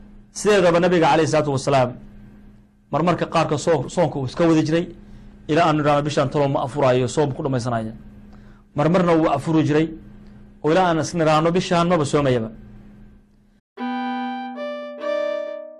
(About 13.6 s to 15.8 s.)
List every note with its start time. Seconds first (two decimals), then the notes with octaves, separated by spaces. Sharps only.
13.77 B3 G5
14.56 D5
14.98 D#4 D5